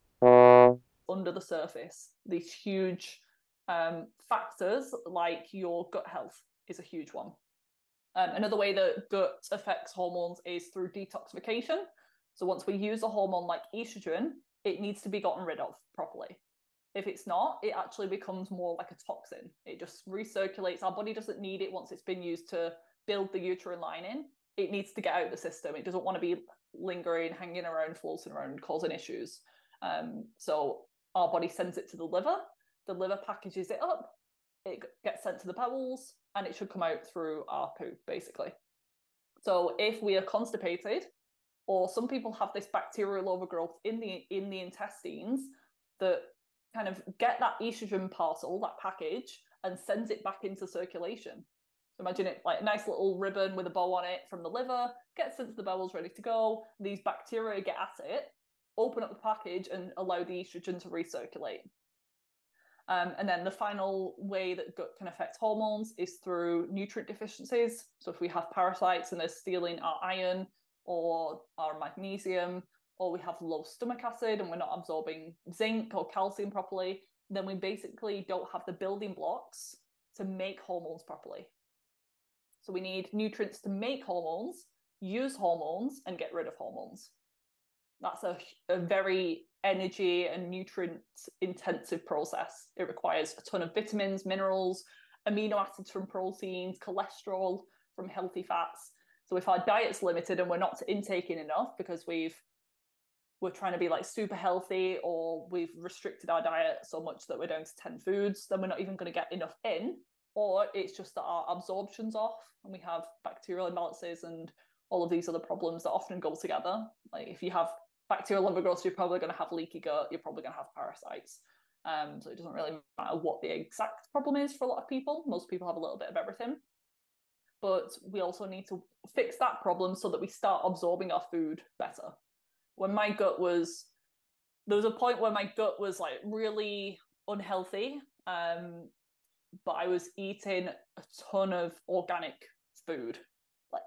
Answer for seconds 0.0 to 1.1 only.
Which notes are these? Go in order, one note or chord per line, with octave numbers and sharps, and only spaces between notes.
B2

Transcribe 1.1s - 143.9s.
under the surface, these huge um, factors like your gut health is a huge one. Um, another way that gut affects hormones is through detoxification. So once we use a hormone like estrogen, it needs to be gotten rid of properly. If it's not, it actually becomes more like a toxin. It just recirculates. Our body doesn't need it once it's been used to build the uterine lining. It needs to get out of the system. It doesn't want to be lingering, hanging around, floating around, causing issues. Um, so our body sends it to the liver. The liver packages it up. It gets sent to the bowels, and it should come out through our poo, basically. So if we are constipated, or some people have this bacterial overgrowth in the in the intestines that kind of get that estrogen parcel, that package, and sends it back into circulation. So imagine it like a nice little ribbon with a bow on it from the liver, gets sent to the bowels ready to go. These bacteria get at it, open up the package, and allow the estrogen to recirculate. Um, and then the final way that gut can affect hormones is through nutrient deficiencies. So if we have parasites and they're stealing our iron or our magnesium, or we have low stomach acid and we're not absorbing zinc or calcium properly, then we basically don't have the building blocks to make hormones properly. So we need nutrients to make hormones, use hormones, and get rid of hormones. That's a, a very energy and nutrient intensive process. It requires a ton of vitamins, minerals, amino acids from proteins, cholesterol from healthy fats. So if our diet's limited and we're not intaking enough because we've we're trying to be like super healthy or we've restricted our diet so much that we're down to 10 foods, then we're not even going to get enough in. Or it's just that our absorption's off and we have bacterial imbalances and all of these other problems that often go together. Like if you have bacterial growth, you're probably going to have leaky gut, you're probably going to have parasites. Um, so it doesn't really matter what the exact problem is for a lot of people. Most people have a little bit of everything. But we also need to fix that problem so that we start absorbing our food better. When my gut was, there was a point where my gut was like really unhealthy, um, but I was eating a ton of organic food like